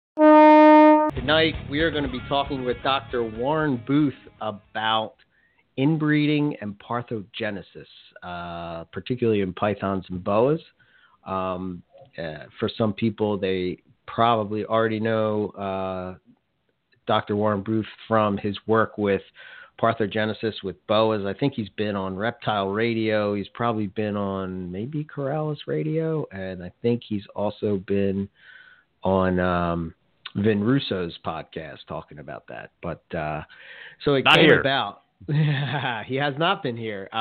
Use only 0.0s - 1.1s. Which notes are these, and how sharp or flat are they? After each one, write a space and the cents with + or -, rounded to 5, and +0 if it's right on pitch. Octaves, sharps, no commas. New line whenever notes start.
D#4 -35